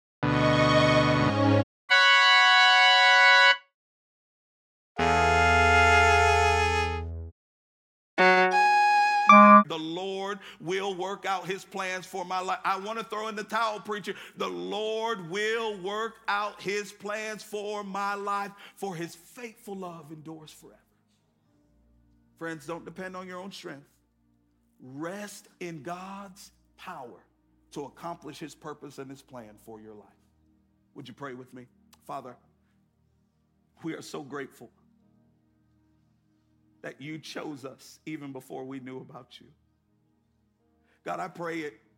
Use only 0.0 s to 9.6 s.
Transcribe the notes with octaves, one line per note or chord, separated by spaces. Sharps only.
D2 B2 D#5 C#6
G#2 C#4
C#5 F#5 B5
E2 G#4 A4 F5
F#3
G#5
G#3 D6